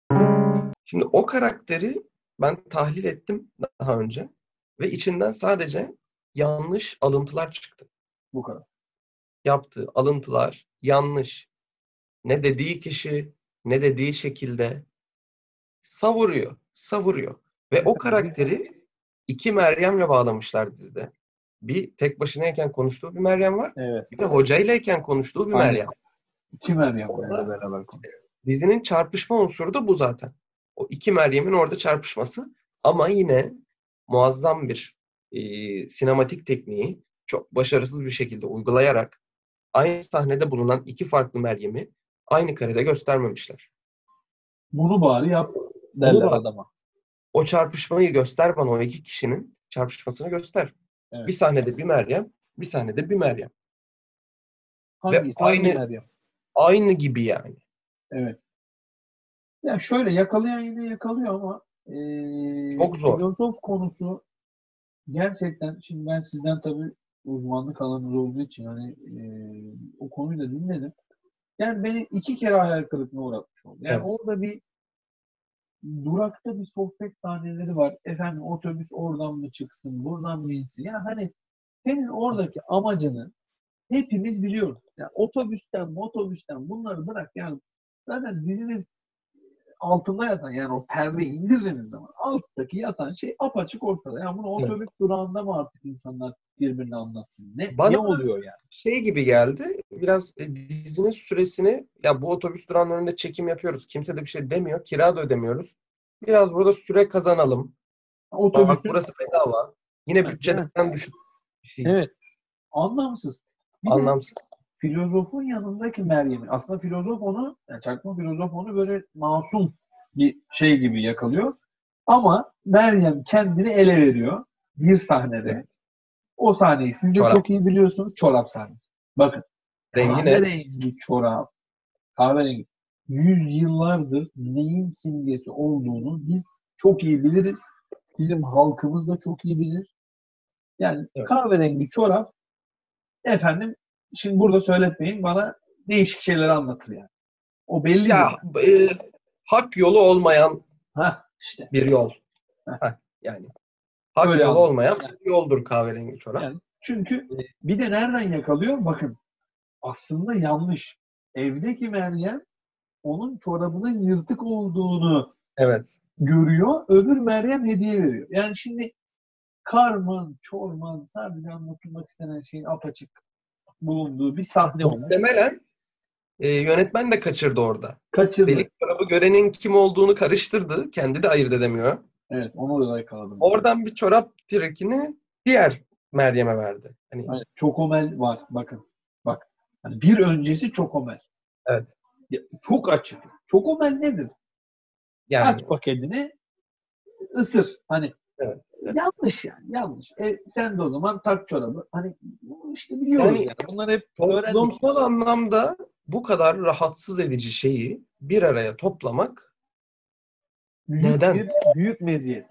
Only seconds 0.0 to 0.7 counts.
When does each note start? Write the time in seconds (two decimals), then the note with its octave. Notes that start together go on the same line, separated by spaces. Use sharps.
0.10 C#3
0.15 G3
0.20 G#3